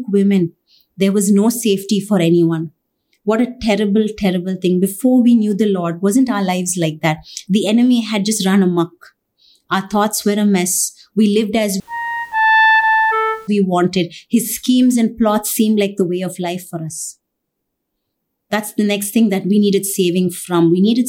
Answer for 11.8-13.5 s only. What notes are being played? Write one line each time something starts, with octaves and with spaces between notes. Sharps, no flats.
A#5
A5
A5
A4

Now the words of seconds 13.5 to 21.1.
we wanted. His schemes and plots seemed like the way of life for us. That's the next thing that we needed saving from. We needed